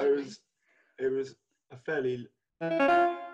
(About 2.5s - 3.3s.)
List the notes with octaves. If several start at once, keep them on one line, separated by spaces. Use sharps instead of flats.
E3
E4
C#4
F4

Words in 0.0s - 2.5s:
it was it was a fairly